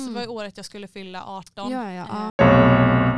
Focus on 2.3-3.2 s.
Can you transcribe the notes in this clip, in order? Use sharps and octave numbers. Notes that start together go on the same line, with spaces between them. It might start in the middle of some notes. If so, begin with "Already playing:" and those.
B1 F2 C3 A3 C#5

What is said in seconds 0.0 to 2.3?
så det var ju året jag skulle fylla 18. Ja, ja, ja.